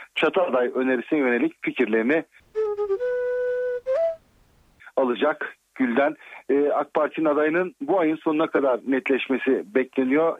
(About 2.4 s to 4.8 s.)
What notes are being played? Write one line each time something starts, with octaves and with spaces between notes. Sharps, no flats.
A4
G#4
G#4
G4
B4
C5
E5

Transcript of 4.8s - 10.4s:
alacak. Gül'den e, AK Parti'nin adayının bu ayın sonuna kadar netleşmesi bekleniyor.